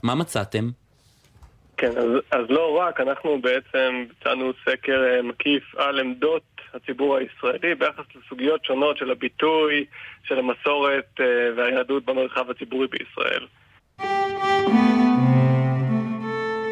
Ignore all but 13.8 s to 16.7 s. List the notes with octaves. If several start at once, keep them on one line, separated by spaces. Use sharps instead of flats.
G4
G4
A3 B3
C3
A3
A4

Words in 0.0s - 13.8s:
מה מצאתם? כן, אז, אז לא רק, אנחנו בעצם ביצענו סקר אה, מקיף על עמדות הציבור הישראלי ביחס לסוגיות שונות של הביטוי, של המסורת אה, והיהדות במרחב הציבורי בישראל.